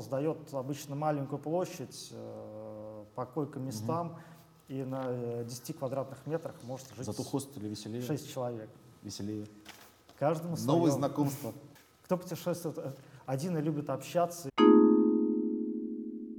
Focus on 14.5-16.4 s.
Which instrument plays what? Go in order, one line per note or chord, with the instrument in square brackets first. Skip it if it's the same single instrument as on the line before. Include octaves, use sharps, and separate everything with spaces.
[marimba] A3 A#3 C4 D#4 F4 G#4